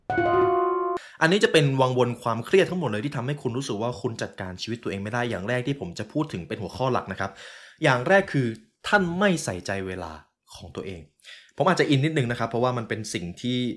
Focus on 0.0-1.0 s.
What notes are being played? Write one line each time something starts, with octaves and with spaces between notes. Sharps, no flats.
F#5
F4
D#5
F#4
F4